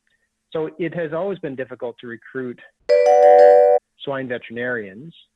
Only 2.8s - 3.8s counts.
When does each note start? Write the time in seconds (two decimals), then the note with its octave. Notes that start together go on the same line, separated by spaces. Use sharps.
2.89 B4 D5
3.06 D5 F#5
3.23 D5 F#5
3.39 B4 D5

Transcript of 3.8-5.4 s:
swine veterinarians,